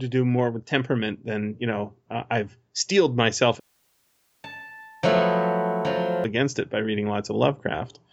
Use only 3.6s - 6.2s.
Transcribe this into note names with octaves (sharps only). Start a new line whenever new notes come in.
A5
F3 F#3 A3 B3 E4
F3 F#3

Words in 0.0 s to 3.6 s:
to do more with temperament than, you know, uh, I've steeled myself